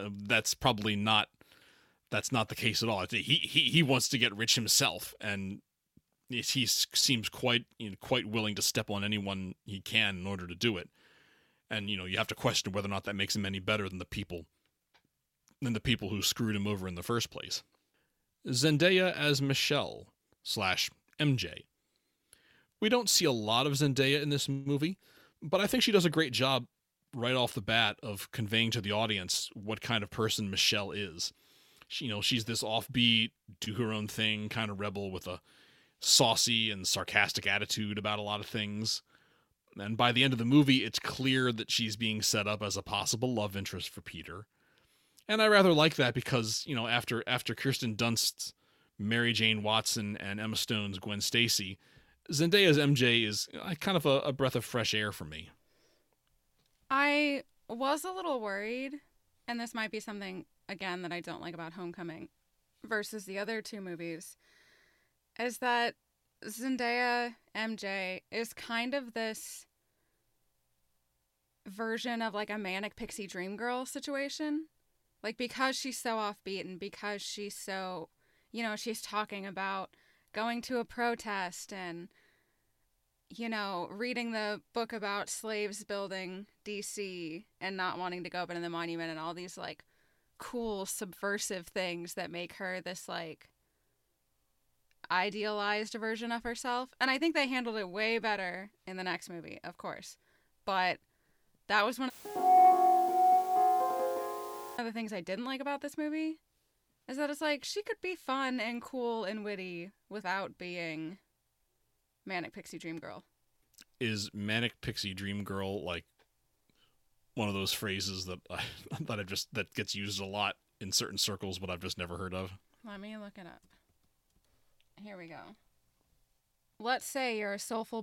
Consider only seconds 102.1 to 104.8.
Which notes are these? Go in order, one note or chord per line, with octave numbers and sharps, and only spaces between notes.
G#4
F#3 A#3 C#4 F4 F#4
F4
F#4
F4 G#4
F#4 A#4
F#4 A#4
F4 G#4
C5
A#4
G#4 C5
A#4 C#5